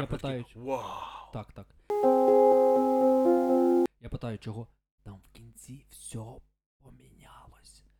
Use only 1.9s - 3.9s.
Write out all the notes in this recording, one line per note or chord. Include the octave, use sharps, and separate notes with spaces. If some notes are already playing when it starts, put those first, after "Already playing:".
Already playing: G#4
C4
G#4
G#4
C4
C4
F4
C4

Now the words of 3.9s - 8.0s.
Я питаю, чого? Там в кінці все помінялось.